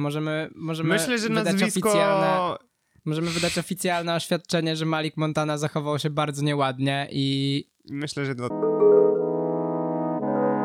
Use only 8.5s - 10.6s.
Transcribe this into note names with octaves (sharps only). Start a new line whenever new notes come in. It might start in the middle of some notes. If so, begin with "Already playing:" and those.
Already playing: E3 G#3 B3 D#4
A4
G#4
B4
A4
E3 B3 D#4 B4
C#3 G#3 B3 D#4
C#5
B4
C#5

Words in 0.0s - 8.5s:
Możemy, możemy Myślę, że wydać nazwisko... oficjalne... Możemy wydać oficjalne oświadczenie, że Malik Montana zachował się bardzo nieładnie i Myślę, że to